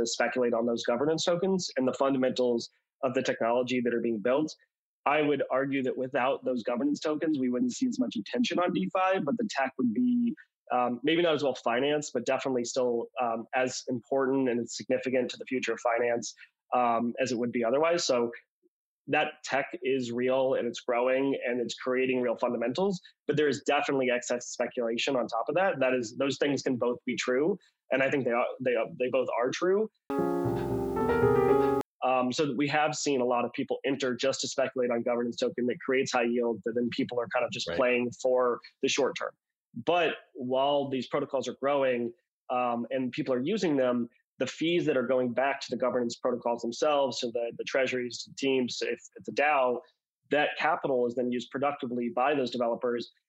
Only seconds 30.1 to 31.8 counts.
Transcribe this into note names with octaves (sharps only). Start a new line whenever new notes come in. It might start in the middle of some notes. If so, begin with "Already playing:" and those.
Already playing: C#4 G#4
F3
C2
C3
E2 A4
A#4
C3 G#4
G4
C#4 G#4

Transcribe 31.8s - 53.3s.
Um, so we have seen a lot of people enter just to speculate on governance token that creates high yield that then people are kind of just right. playing for the short term. But while these protocols are growing um, and people are using them the fees that are going back to the governance protocols themselves, to the, the treasuries, to the teams, if it's a DAO, that capital is then used productively by those developers